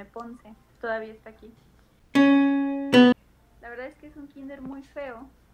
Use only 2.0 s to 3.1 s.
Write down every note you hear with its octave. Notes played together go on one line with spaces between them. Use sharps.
C#4
B3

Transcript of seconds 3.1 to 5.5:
La verdad es que es un kinder muy feo.